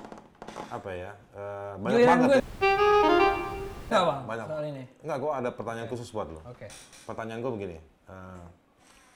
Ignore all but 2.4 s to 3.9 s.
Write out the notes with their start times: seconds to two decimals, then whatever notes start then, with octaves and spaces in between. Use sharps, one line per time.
2.62 G4
2.78 G#4
2.92 G#4
3.03 D#4
3.09 F4
3.19 G4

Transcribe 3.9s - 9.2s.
nggak, Bang, banyak. soal ini? Enggak, gue ada pertanyaan khusus buat lo. Oke. Pertanyaan gue begini. eh,